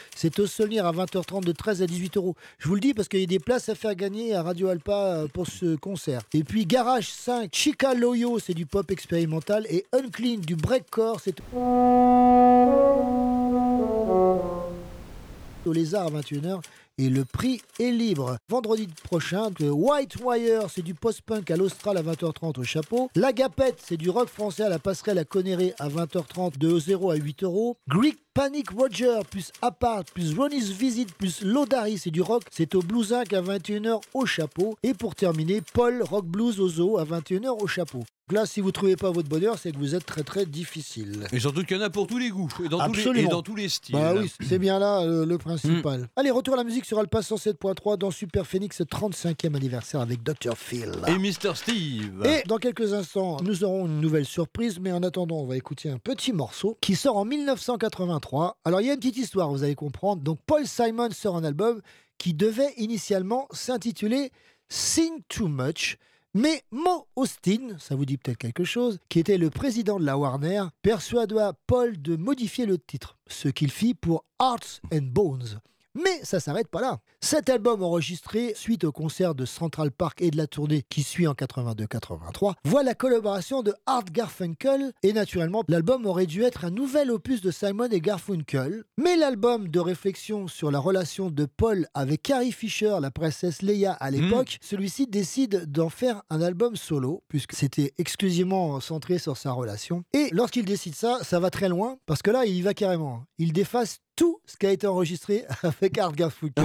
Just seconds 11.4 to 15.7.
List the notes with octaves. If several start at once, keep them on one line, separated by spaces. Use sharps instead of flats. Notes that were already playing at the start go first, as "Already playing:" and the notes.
B3
C#4
B3
B3
A3
F#3
F3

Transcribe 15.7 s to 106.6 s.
au Lézard à 21h. Et le prix est libre. Vendredi prochain, White Wire, c'est du post-punk à l'Austral à 20h30 au chapeau. L'Agapette, c'est du rock français à la passerelle à Conneré à 20h30 de 0 à 8 euros. Greek Panic Roger, plus Apart, plus Ronnie's Visit, plus Lodari, c'est du rock. C'est au Blues Inc à 21h au chapeau. Et pour terminer, Paul Rock Blues au zoo à 21h au chapeau. Là, si vous trouvez pas votre bonheur, c'est que vous êtes très très difficile. Et surtout qu'il y en a pour tous les goûts et dans, tous les, et dans tous les styles. Bah oui, c'est bien là euh, le principal. Allez, retour à la musique sur Alpha 107.3 dans Super Phoenix 35e anniversaire avec Dr. Phil. Et Mr. Steve. Et dans quelques instants, nous aurons une nouvelle surprise, mais en attendant, on va écouter un petit morceau qui sort en 1983. Alors, il y a une petite histoire, vous allez comprendre. Donc, Paul Simon sort un album qui devait initialement s'intituler Sing Too Much. Mais Mo Austin, ça vous dit peut-être quelque chose, qui était le président de la Warner, persuada Paul de modifier le titre, ce qu'il fit pour Hearts and Bones. Mais ça s'arrête pas là. Cet album enregistré suite au concert de Central Park et de la tournée qui suit en 82-83 voit la collaboration de Art Garfunkel et naturellement l'album aurait dû être un nouvel opus de Simon et Garfunkel. Mais l'album de réflexion sur la relation de Paul avec Carrie Fisher, la princesse Leia à l'époque, celui-ci décide d'en faire un album solo puisque c'était exclusivement centré sur sa relation. Et lorsqu'il décide ça, ça va très loin parce que là il y va carrément. Il déface tout ce qui a été enregistré avec Art Garfunkel.